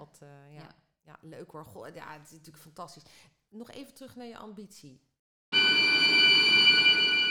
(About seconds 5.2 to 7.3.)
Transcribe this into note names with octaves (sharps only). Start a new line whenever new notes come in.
F#6 D7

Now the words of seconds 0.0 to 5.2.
Wat, eh, ja. Ja. Leuk hoor. Goh, ja, het is natuurlijk fantastisch. Nog even terug naar je ambitie.